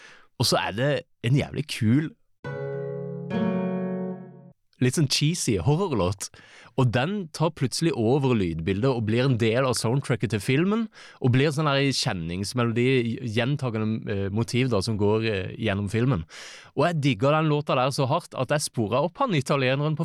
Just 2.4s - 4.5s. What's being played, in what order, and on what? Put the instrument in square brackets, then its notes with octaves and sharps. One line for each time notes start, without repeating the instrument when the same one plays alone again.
[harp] C#3 [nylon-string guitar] B4
[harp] F3
[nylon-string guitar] F#3 A3 A#3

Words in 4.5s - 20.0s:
litt sånn cheesy horrorlåt, og den tar plutselig over lydbildet og blir en del av soundtracket til filmen, og blir sånn her kjenningsmelodi, gjentagende eh, motiv da, som går eh, gjennom filmen. Og jeg digger den låta der så hardt at jeg spora opp han italieneren på